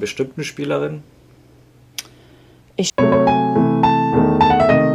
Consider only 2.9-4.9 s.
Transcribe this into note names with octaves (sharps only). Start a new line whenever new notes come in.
C3 F#3 A3 C#5
C#5
G#5
C3 E3 A3
A5
E2 D#3 A3
A5
F#5
E5
C3 D#3 A3 D#5